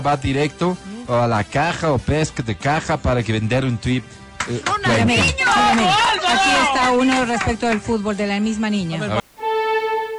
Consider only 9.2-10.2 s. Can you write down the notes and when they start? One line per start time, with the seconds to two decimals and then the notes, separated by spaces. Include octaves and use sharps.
9.41 A4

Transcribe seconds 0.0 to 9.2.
va directo a la caja o pesca de caja para que vender un tweet. eh, mira, mira. Aquí está uno respecto del fútbol de la misma niña. A ver,